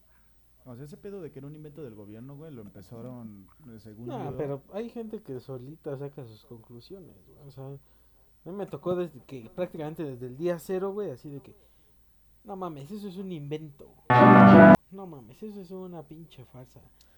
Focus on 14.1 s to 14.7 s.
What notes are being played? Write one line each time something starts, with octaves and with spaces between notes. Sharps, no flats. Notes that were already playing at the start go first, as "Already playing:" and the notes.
Already playing: B2
G3 D4
G2
E3 B3 E4